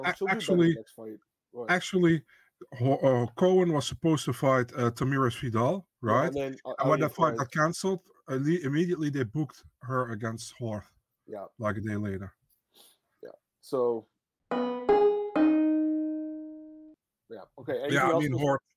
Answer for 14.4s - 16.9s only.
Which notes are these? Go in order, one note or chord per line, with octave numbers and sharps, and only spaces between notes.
B3
G#4
D#4